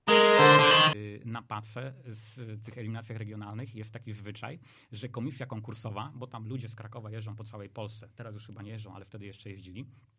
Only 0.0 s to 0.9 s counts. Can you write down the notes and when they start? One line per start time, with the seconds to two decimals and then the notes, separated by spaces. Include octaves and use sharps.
0.08 G#3 A#4
0.39 D3 C5
0.59 D3
0.71 D#3